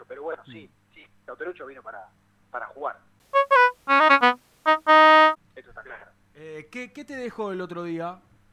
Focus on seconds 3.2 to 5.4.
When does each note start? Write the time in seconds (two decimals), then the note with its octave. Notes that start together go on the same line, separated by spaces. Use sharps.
3.34 C#5
3.51 C#5
3.56 B4
3.89 C#4
4.00 D#4
4.10 C#4
4.22 B3
4.66 D#4
4.88 D#4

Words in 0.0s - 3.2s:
Pero bueno, sí, sí, Cauterucho vino para, para jugar,